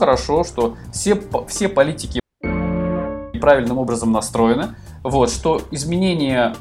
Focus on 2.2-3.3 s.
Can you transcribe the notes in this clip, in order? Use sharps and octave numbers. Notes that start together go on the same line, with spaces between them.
G1 E2 F3 A3 D4 C#5 C#7